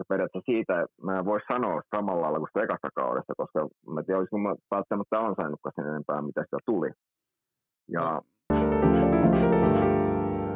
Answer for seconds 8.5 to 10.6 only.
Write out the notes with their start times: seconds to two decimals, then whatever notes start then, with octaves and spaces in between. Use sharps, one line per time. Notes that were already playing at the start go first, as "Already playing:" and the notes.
Already playing: D2 D3 G3 D4 A4
8.62 A#4
8.72 A4
8.82 D2 C#3 F3 G4
8.91 F4
9.02 D4
9.12 E4
9.21 C#2 C#3 F3 A3 F4
9.33 G4
9.42 A#4
9.52 A4
9.62 G2 D3 A3 G4
9.73 F4
9.82 G4